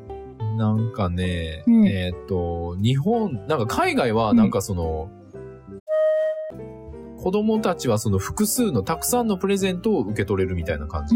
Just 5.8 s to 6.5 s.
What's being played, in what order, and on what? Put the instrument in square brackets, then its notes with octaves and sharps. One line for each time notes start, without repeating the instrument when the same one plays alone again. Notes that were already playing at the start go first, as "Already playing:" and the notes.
[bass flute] D#5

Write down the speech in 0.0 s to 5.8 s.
なんかね、うん。えーっと、日本、なんか海外はなんかその、